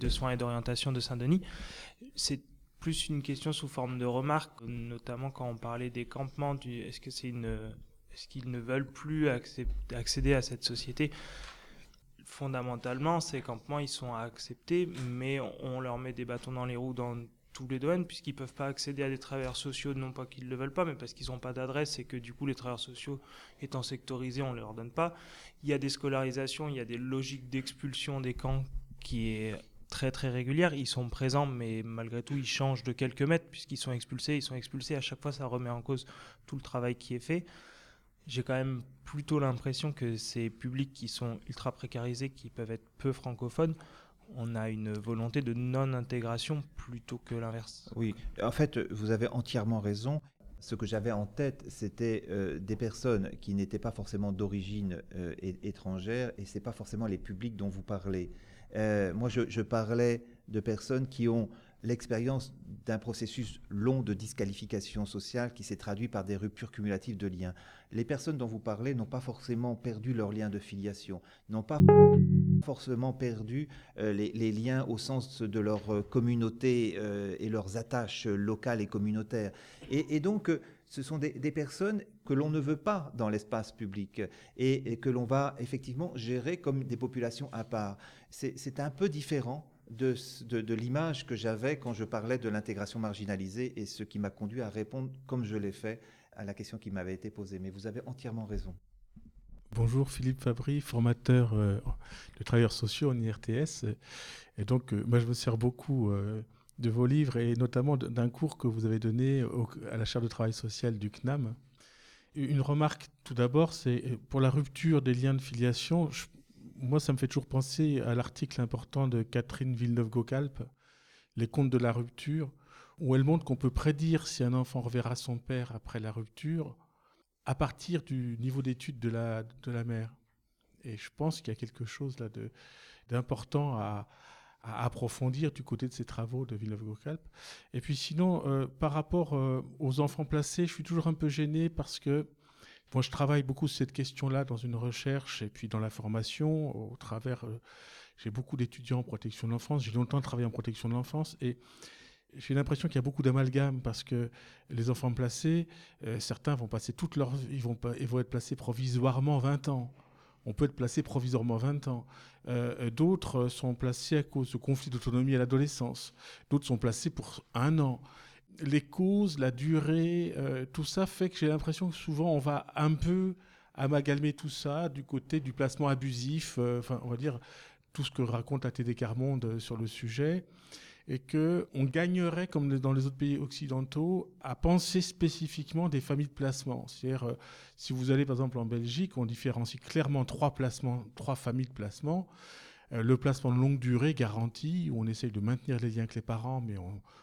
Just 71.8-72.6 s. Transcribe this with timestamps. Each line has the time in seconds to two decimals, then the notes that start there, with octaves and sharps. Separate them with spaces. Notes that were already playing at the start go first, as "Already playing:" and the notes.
Already playing: G2 D3 F#3
71.89 G#4